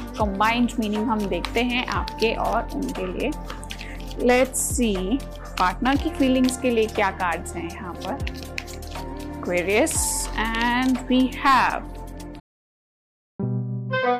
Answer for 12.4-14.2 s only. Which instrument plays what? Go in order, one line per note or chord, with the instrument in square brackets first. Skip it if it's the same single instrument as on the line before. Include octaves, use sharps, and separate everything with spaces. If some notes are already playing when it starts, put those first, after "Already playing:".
[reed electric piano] B2 G3
[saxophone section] C5
B3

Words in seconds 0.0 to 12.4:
कंबाइंड मीनिंग हम देखते हैं आपके और उनके लिए। लेट्स सी पार्टनर की फीलिंग्स के लिए क्या कार्ड्स हैं यहाँ पर। Aquarius, and we have